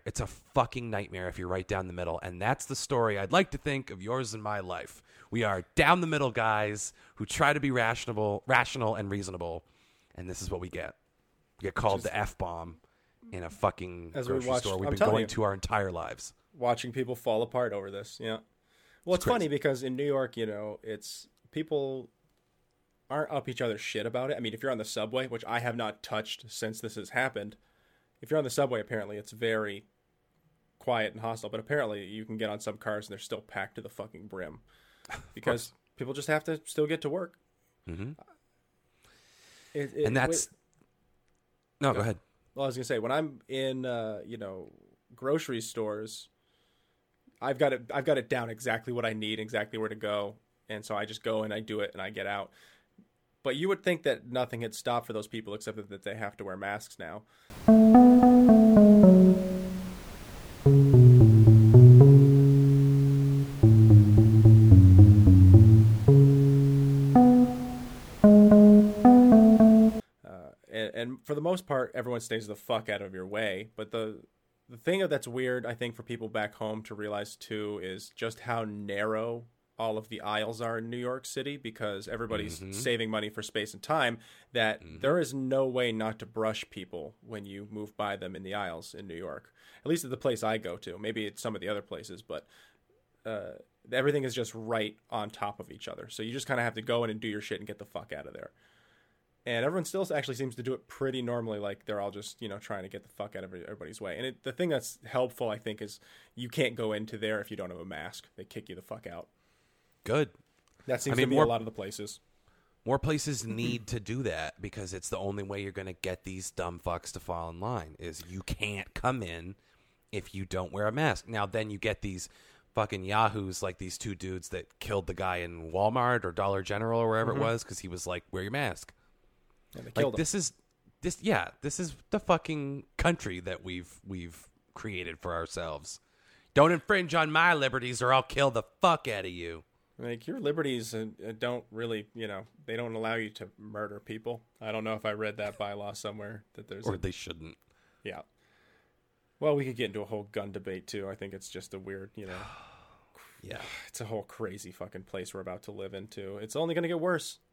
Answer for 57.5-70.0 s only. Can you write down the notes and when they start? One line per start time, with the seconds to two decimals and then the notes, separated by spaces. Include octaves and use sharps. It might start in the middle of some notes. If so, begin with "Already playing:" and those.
57.68 A3
57.95 B3
58.23 B3
58.49 A3
58.77 G#3
59.03 F#3
60.66 C#3
60.94 B2
61.21 A2
61.47 A2
61.74 B2
62.01 C#3
63.63 A2
63.90 G#2
64.18 A2
64.45 A2
64.71 F#2
64.99 G#2
65.27 F#2
65.54 A2
66.08 C#3
67.15 B3
68.24 G#3
68.51 G#3
69.05 B3
69.32 A3
69.60 A3